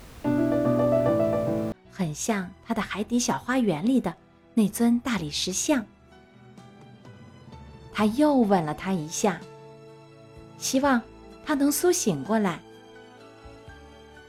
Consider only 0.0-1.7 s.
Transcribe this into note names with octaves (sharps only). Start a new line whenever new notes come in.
B2 D4
E4
D5
B2 D5
D5
E5
A2 E3 D5
E5
D5
A2 E3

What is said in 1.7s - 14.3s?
很像他的海底小花园里的那尊大理石像。他又吻了他一下，希望他能苏醒过来。